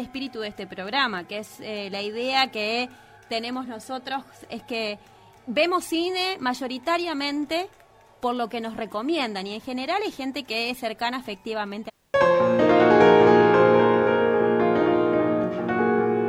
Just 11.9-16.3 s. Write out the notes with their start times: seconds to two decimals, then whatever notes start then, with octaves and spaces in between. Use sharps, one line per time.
12.14 C#5
12.21 F3 C5
12.40 A#2
12.59 A#3 D#4
12.69 F4
12.80 A#2 F#4
12.90 G#4
13.00 F3 A#4
13.20 A#2
13.27 G#4
13.41 A#3
13.54 C5
13.59 A#2
13.74 A#4
13.79 F3 C5
14.00 A#2
14.07 A#4
14.20 A#3
14.33 G#4
14.40 A#2
14.60 F3 F4
14.75 A#2 D#4
14.86 F4
14.99 A#3
15.13 D#4
15.19 A#2
15.40 F#3
15.58 A#2
15.68 F#4
15.79 A#3 G#4
15.98 A#2